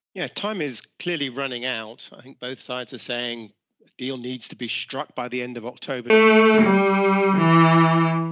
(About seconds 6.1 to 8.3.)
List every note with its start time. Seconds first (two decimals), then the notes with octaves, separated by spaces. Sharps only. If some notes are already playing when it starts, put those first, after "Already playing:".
Already playing: A3
6.62 G3
7.37 E3